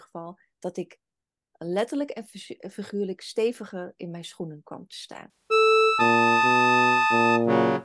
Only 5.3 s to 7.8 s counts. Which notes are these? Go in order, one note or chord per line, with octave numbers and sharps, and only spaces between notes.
A4 E6
A#2 A5 D#6
B2
A#2
C#3 F#3